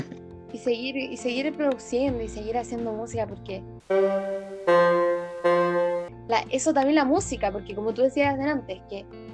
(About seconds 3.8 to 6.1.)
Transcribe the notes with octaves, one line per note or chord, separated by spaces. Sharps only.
G3
F3
F3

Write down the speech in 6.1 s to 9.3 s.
la, eso también la música, porque como tú decías antes, que